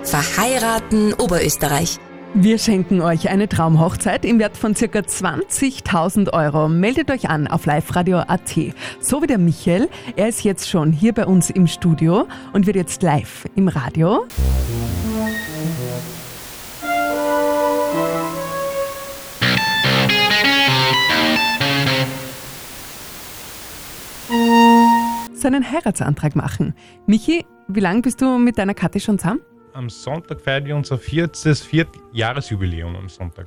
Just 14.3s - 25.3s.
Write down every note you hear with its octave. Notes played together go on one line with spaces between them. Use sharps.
C2
A#2
F2
A3
A#6
D#3
E3
B2
D4 F5
B4 B5
E3 E5 C6
C#5
B1
A5
C2
G#4
G#3
C#4
C3
B5
D#2
A5
C#3
C3
A#3 A#5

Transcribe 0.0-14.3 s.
Verheiraten Oberösterreich. Wir schenken euch eine Traumhochzeit im Wert von circa 20.000 Euro. Meldet euch an auf liveradio.at. So wie der Michael. Er ist jetzt schon hier bei uns im Studio und wird jetzt live im Radio